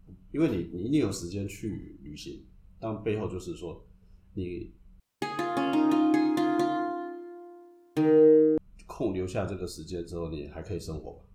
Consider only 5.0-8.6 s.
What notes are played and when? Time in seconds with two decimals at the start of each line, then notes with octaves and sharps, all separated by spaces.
5.22 G#4
5.39 F4
5.57 C#4
5.73 D#4
5.91 F4
6.14 G#4
6.37 F4
6.59 F4
7.97 D#3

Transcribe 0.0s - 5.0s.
因为你你一定有时间去旅行，但背后就是说你